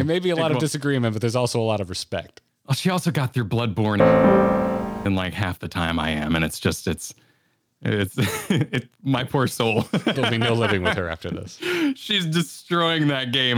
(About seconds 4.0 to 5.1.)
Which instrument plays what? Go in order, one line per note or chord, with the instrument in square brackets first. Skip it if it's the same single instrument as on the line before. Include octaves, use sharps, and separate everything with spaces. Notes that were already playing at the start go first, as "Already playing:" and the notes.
Already playing: [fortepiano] A1 [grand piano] C4
[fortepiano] G3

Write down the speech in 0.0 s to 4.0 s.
may be a lot of disagreement, but there's also a lot of respect. Well, she also got through Bloodborne